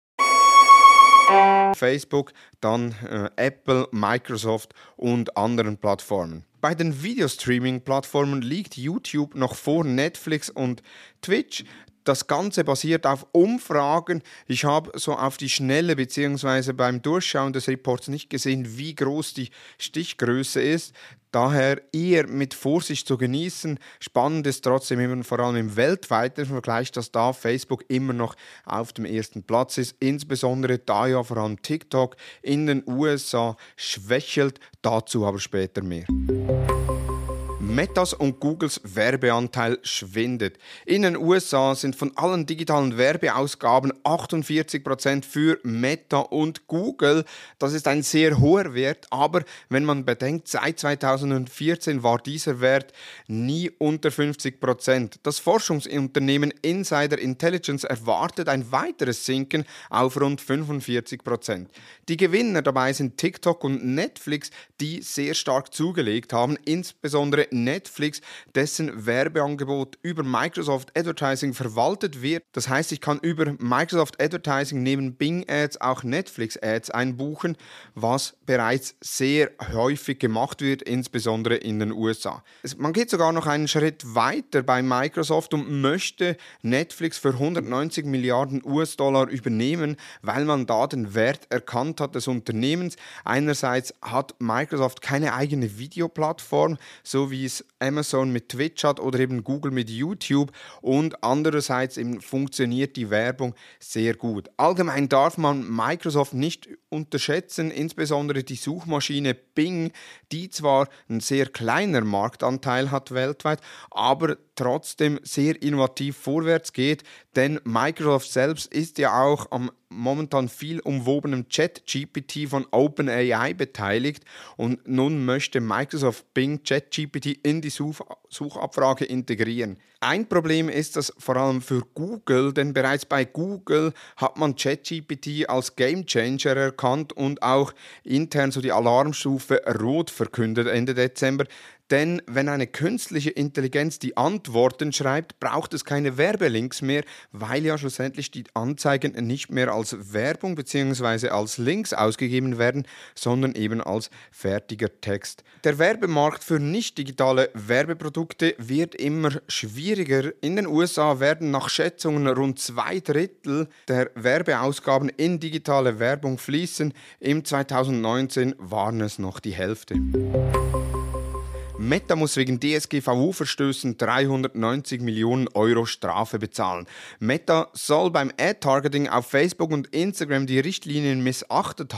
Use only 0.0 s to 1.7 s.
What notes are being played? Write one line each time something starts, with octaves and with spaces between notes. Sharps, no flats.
C#6
G3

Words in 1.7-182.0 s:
Facebook, dann äh, Apple, Microsoft und anderen Plattformen. Bei den Videostreaming-Plattformen liegt YouTube noch vor Netflix und Twitch das Ganze basiert auf Umfragen. Ich habe so auf die Schnelle beziehungsweise beim Durchschauen des Reports nicht gesehen, wie groß die Stichgröße ist. Daher eher mit Vorsicht zu genießen. Spannend ist trotzdem immer vor allem im weltweiten Vergleich, dass da Facebook immer noch auf dem ersten Platz ist. Insbesondere da ja vor allem TikTok in den USA schwächelt. Dazu aber später mehr. Metas und Googles Werbeanteil schwindet. In den USA sind von allen digitalen Werbeausgaben 48% für Meta und Google. Das ist ein sehr hoher Wert, aber wenn man bedenkt, seit 2014 war dieser Wert nie unter 50%. Das Forschungsunternehmen Insider Intelligence erwartet ein weiteres Sinken auf rund 45%. Die Gewinner dabei sind TikTok und Netflix, die sehr stark zugelegt haben, insbesondere Netflix, dessen Werbeangebot über Microsoft Advertising verwaltet wird. Das heißt, ich kann über Microsoft Advertising neben Bing Ads auch Netflix Ads einbuchen, was bereits sehr häufig gemacht wird, insbesondere in den USA. Man geht sogar noch einen Schritt weiter bei Microsoft und möchte Netflix für 190 Milliarden US-Dollar übernehmen, weil man da den Wert erkannt hat des Unternehmens. Einerseits hat Microsoft keine eigene Videoplattform, so wie es Amazon mit Twitch hat oder eben Google mit YouTube und andererseits eben funktioniert die Werbung sehr gut. Allgemein darf man Microsoft nicht unterschätzen, insbesondere die Suchmaschine Bing, die zwar ein sehr kleiner Marktanteil hat weltweit, aber trotzdem sehr innovativ vorwärts geht, denn Microsoft selbst ist ja auch am momentan viel umwobenen Chat-GPT von OpenAI beteiligt und nun möchte Microsoft Bing ChatGPT in die Such Suchabfrage integrieren. Ein Problem ist das vor allem für Google, denn bereits bei Google hat man ChatGPT als Gamechanger erkannt und auch intern so die Alarmstufe rot verkündet Ende Dezember. Denn wenn eine künstliche Intelligenz die Antwort Antworten schreibt, braucht es keine Werbelinks mehr, weil ja schlussendlich die Anzeigen nicht mehr als Werbung bzw. als Links ausgegeben werden, sondern eben als fertiger Text. Der Werbemarkt für nicht digitale Werbeprodukte wird immer schwieriger. In den USA werden nach Schätzungen rund zwei Drittel der Werbeausgaben in digitale Werbung fließen. Im 2019 waren es noch die Hälfte. Meta muss wegen DSGVO-Verstößen 390 Millionen Euro Strafe bezahlen. Meta soll beim Ad-Targeting auf Facebook und Instagram die Richtlinien missachtet